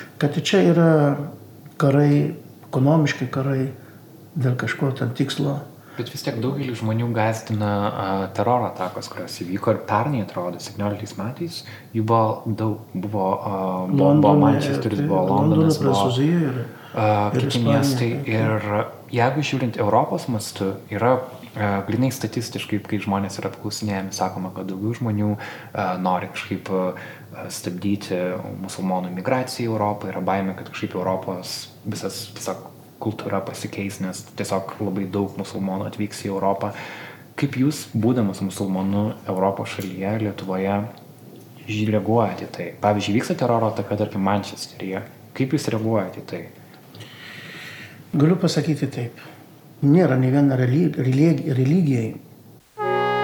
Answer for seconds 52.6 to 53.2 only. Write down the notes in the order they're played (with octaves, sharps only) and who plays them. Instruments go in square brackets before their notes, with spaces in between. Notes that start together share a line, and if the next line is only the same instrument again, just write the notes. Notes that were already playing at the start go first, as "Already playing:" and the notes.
[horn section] B2 F#3 G#4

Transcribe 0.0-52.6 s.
kad čia yra karai, ekonomiški karai, dėl kažko ten tikslo. Bet vis tiek daugelį žmonių gazdina a, teroro atakos, kurios įvyko ir pernai, atrodo, 17 metais jų buvo daug. Buvo, a, buvo Manchesteris, tai buvo Londonas, buvo Prancūzijoje. Ir, a, ir kiti miestai. Ir jeigu žiūrint Europos mastu, yra grinai statistiškai, kai žmonės yra apklausinėjami, sakoma, kad daugiau žmonių nori kažkaip stabdyti musulmonų migraciją į Europą, yra baime, kad kažkaip Europos visas tiesiog kultūra pasikeis, nes tiesiog labai daug musulmonų atvyks į Europą. Kaip jūs, būdamas musulmonu Europos šalyje, Lietuvoje, reaguojate į tai? Pavyzdžiui, vyksta teroro ataka, tarkim, Mančesteryje. Kaip jūs reaguojate į tai? Galiu pasakyti taip. Nėra ne viena relig- relig- religijai